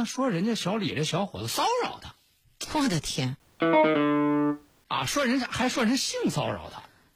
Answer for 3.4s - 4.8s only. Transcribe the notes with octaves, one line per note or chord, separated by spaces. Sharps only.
E3
D#4
D#3
D3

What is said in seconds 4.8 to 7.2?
啊，说人家还说人性骚扰他。